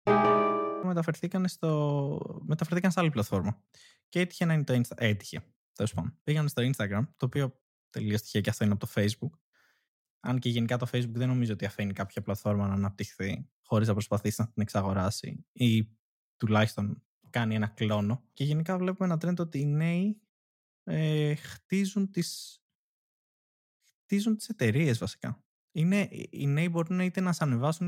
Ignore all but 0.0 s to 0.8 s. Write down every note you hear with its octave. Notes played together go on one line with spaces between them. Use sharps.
G#3 D#4 E4 G4
D5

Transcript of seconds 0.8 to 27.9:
μεταφερθήκαν, στο... μεταφερθήκαν σε άλλη πλατφόρμα. Και έτυχε να είναι το Insta... Έτυχε, τέλος πάντων. Πήγαν στο Instagram, το οποίο τελείως τυχαία και αυτό είναι από το Facebook. Αν και γενικά το Facebook δεν νομίζω ότι αφήνει κάποια πλατφόρμα να αναπτυχθεί χωρίς να προσπαθήσει να την εξαγοράσει ή τουλάχιστον κάνει ένα κλόνο. Και γενικά βλέπουμε ένα τρέντο ότι οι νέοι ε, χτίζουν τις χτίζουν τις εταιρείες βασικά. Είναι, οι νέοι μπορούν είτε να σε ανεβάσουν